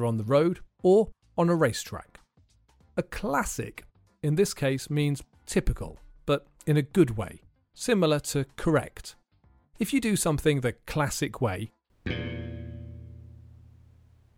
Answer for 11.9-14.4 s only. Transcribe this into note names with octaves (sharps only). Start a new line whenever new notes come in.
E2 A#2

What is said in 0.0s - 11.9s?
on the road or on a racetrack. A classic, in this case, means typical, but in a good way, similar to correct. If you do something the classic way,